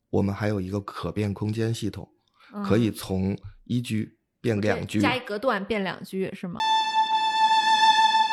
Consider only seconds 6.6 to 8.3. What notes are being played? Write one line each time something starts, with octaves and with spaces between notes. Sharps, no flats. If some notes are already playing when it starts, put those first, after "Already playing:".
Already playing: A5
A5